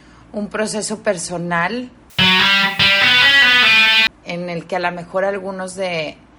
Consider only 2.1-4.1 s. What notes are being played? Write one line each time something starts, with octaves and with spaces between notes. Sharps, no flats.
F#3
G3
G3
B3
C#4
B3
A3